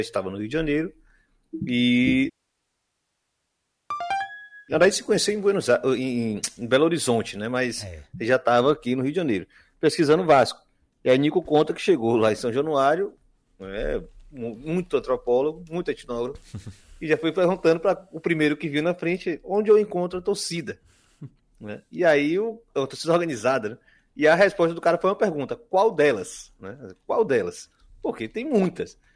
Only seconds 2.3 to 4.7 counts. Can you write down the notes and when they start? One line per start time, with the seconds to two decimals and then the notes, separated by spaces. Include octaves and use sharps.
3.90 D6
4.00 F5
4.10 G5
4.20 G#6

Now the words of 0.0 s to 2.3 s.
estava no Rio de Janeiro, e